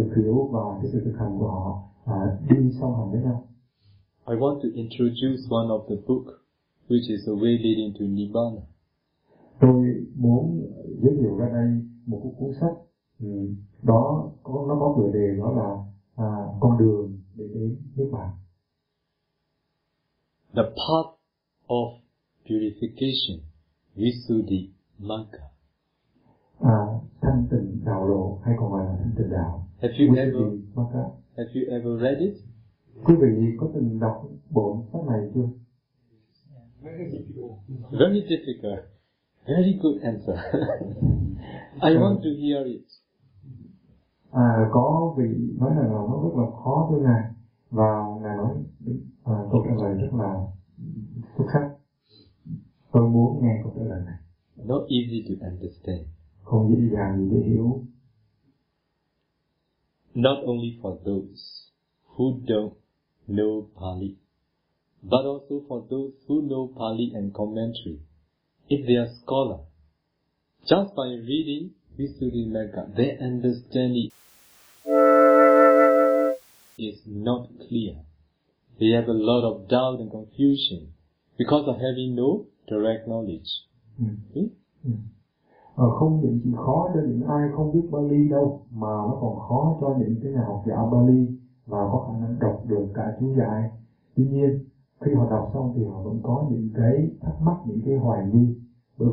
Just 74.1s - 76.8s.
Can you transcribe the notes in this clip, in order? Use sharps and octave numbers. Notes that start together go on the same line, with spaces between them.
D4 A4 C5 E5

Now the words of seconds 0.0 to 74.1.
được hiểu và cái sự thực hành của họ à, đi song hành với nhau I want to introduce one of the book, which is the way leading to Nibbana. tôi muốn giới thiệu ra đây một cái cuốn sách ừ, đó có nó có tựa đề đó là à, con đường để đến nước bạn The path of purification, Visuddhi Magga. à, thanh tịnh đạo lộ hay còn gọi là thanh tịnh đạo Have you ever Maka, have you ever read it? quý vị có từng đọc bộ sách này chưa Very difficult. Very good answer. I want to hear it. à, có vị nói là nó rất là khó thưa ngài và ngài nói à, câu trả lời rất là xuất sắc tôi muốn nghe câu trả lời này Not easy to understand. không dễ dàng gì để hiểu Not only for those who don't know Pali, but also for those who know Pali and commentary. If they are scholar, just by reading Visuddhimagga, their understanding